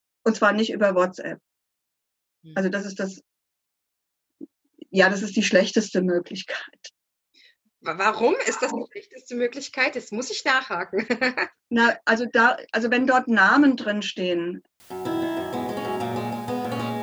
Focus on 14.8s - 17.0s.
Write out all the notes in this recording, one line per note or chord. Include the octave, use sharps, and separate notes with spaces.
F#2
D#3 E4
D#3
F#2
G#3 B3
G#3
C#4
F#2
A#2 A#3
G#3
G#3
G#3 B3
A#2
C#4
G#3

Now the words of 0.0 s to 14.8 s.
Und zwar nicht über WhatsApp. Hm. Also das ist das ja, das ist die schlechteste Möglichkeit. Warum ist das die schlechteste Möglichkeit? Jetzt muss ich nachhaken. Na, also da, also wenn dort Namen drin stehen,